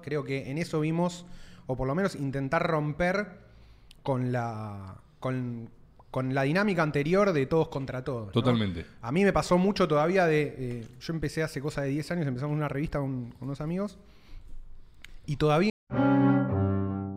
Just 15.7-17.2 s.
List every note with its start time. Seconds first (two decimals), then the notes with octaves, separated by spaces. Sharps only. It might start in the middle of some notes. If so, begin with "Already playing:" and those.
15.92 C3 G3 C#4
16.47 G2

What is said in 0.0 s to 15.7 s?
creo que en eso vimos, o por lo menos intentar romper con la, con, con la dinámica anterior de todos contra todos. ¿no? Totalmente. A mí me pasó mucho todavía de... eh, yo empecé hace cosa de 10 años, empezamos una revista con, con unos amigos, y todavía